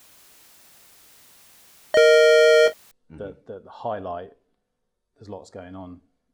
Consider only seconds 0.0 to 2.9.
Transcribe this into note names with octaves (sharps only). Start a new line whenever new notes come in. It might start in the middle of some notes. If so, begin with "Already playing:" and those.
A#4 D#5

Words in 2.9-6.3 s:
mm-hmm. that, that the highlight there's lots going on